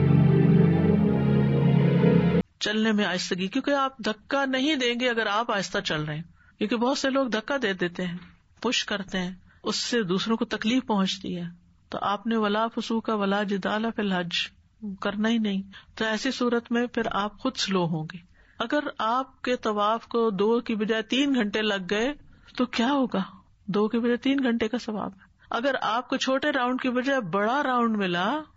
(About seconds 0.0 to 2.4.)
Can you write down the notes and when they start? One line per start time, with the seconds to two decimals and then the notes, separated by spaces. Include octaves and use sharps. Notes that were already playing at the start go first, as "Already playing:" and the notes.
Already playing: F#2 C#3 E3 G#3 G4 A4
0.86 E2 C#3 F3 G#3 G#4 A#4
1.57 A4 B4